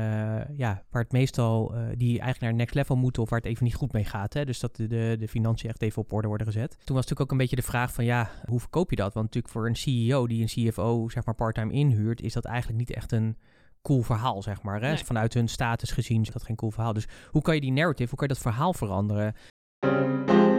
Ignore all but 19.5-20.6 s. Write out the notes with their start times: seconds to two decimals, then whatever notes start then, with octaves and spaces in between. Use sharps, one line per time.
19.83 C#3 G3 C4
20.28 F3 G#3 C4 G4 C5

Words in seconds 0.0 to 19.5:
ja, waar het meestal, die eigenlijk naar next level moeten of waar het even niet goed mee gaat. Hè? Dus dat de, de financiën echt even op orde worden gezet. Toen was natuurlijk ook een beetje de vraag van, ja, hoe verkoop je dat? Want natuurlijk voor een CEO die een CFO, zeg maar, part-time inhuurt, is dat eigenlijk niet echt een cool verhaal, zeg maar. Hè? Nee. Vanuit hun status gezien is dat geen cool verhaal. Dus hoe kan je die narrative, hoe kan je dat verhaal veranderen?